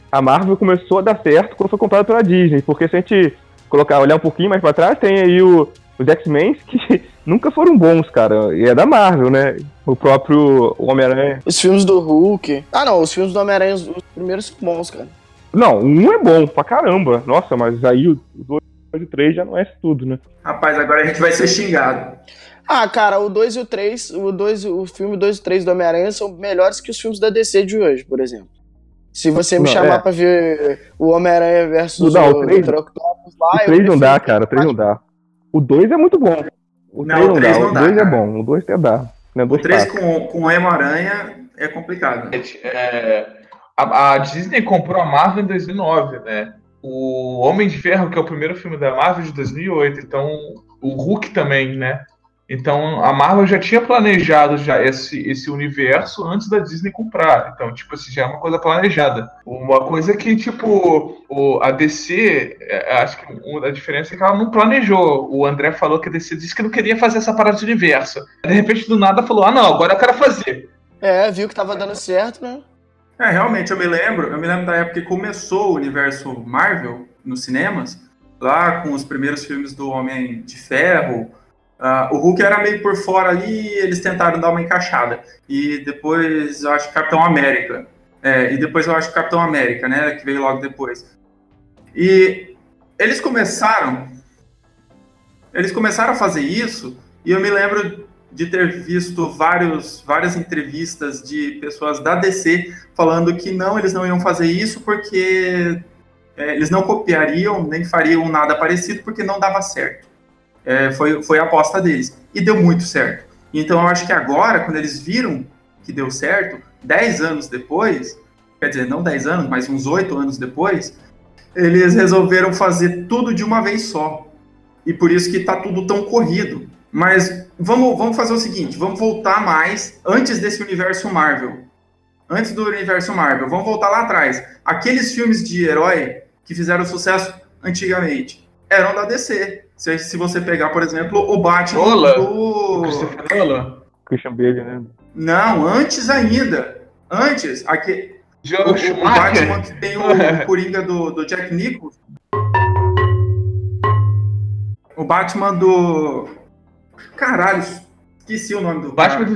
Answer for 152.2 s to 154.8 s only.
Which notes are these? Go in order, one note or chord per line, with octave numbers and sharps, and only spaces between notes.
G#2
F#2
F#2
G#2
G#2